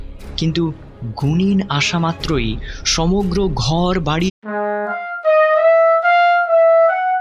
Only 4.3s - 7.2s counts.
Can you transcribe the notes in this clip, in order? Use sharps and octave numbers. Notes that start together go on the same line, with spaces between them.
G#3
F5
D#5
E5
F5
E5
F#5